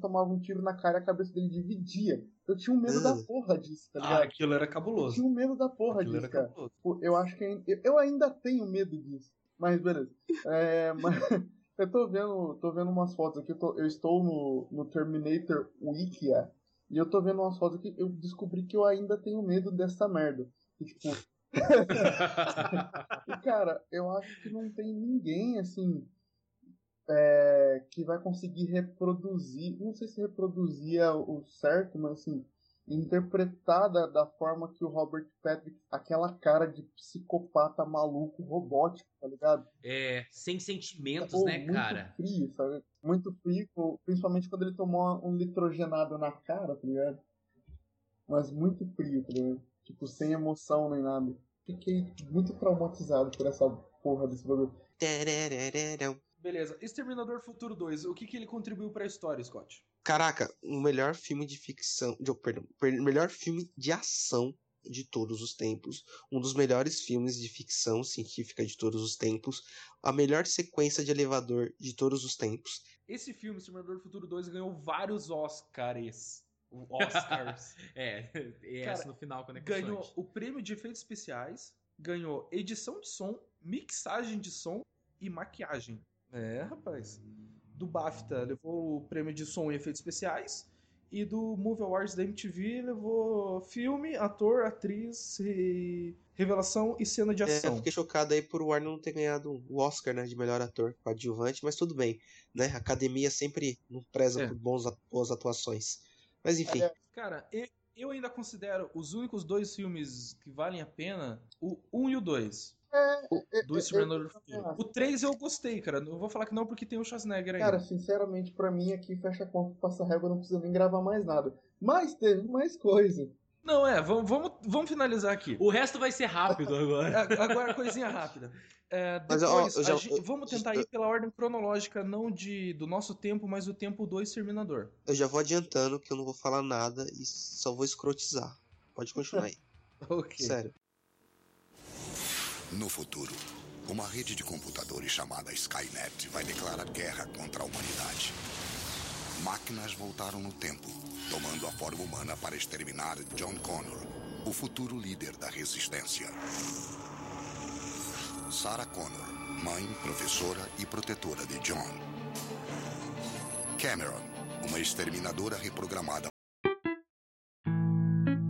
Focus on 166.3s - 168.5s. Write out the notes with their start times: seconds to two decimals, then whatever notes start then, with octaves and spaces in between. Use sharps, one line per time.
166.65 G4
166.85 E4
167.66 A2 E3
168.27 C#4